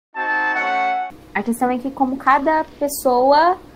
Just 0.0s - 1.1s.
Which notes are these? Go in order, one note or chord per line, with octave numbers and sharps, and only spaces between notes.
C4 D#4 F#4 A5
A3 C#4 F#4 F#5